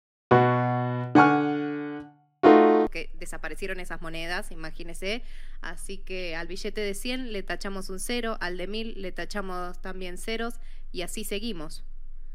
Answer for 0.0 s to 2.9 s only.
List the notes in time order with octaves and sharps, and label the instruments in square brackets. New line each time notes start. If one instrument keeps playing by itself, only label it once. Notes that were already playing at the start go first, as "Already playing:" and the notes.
[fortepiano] B2 F#4
D3 F#5 G#5 C#6 F6
A3 D#4 F4 F#4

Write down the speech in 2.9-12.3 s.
que desaparecieron esas monedas, imagínese. Así que al billete de 100 le tachamos un cero, al de 1000 le tachamos también ceros y así seguimos.